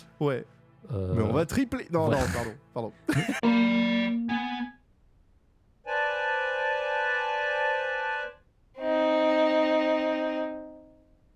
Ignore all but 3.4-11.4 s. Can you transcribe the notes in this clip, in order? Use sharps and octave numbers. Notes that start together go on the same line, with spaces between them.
A#3 D5 B5
B3 G#5
B4 C5 D5 G#5 A5
C4 D#4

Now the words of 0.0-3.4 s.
Ouais. Euh, Mais on va tripler. Non, non, pardon. pardon.